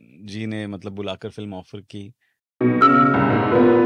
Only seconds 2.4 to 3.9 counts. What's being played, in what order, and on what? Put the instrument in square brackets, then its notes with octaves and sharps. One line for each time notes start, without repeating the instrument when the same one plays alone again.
[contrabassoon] B1 [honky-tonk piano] B2
[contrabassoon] C#3 [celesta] E6 F6
[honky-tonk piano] C2
[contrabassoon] D#2 [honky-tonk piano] G#2
[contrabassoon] A#2 [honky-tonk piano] B3 B4